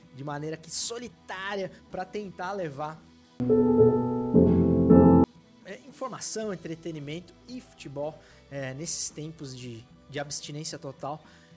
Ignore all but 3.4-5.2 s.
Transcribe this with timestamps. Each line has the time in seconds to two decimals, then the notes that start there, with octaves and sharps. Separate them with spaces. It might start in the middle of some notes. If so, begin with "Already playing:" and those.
Already playing: B2 B3
3.49 A4
3.66 G#4
3.78 B2 B3 A4
4.33 F2 C3 E3 A3
4.90 F2 C3 E3 A3 A4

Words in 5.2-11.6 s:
é, informação, entretenimento e futebol é, nesses tempos de, de abstinência total